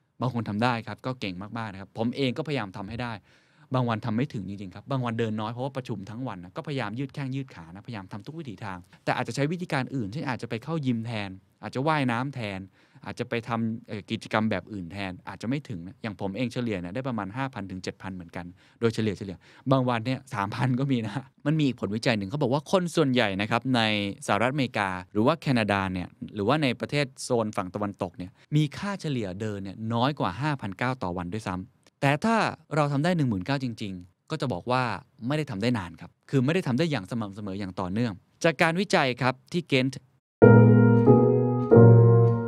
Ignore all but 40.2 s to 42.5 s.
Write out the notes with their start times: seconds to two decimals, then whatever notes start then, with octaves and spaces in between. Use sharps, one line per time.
40.42 A#2 G#3 B3 A#4
41.07 B2 A#3 G#4
41.71 A#2 F#3 A#3 A#4